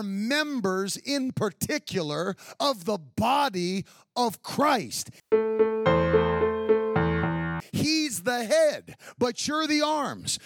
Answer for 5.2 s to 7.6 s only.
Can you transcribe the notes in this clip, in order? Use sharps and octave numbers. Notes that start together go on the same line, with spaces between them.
A3
A3
E2 C5
A3
A3
A3
E2
E2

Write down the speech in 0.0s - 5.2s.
members in particular of the body of Christ.